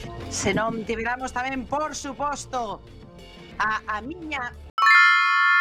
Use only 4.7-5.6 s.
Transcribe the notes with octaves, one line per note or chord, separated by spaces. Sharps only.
C#6 E6 F6 A6 C7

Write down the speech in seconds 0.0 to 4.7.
Senón tiveramos tamén, por suposto, a, a miña